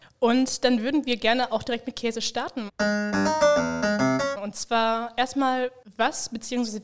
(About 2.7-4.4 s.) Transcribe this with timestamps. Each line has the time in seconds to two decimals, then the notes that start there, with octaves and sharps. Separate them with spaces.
2.80 G#3
3.13 G2
3.26 D#4
3.41 D4
3.56 E2
3.83 G#3
3.99 C3
4.19 C#4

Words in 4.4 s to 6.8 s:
Und zwar erstmal, was bzw.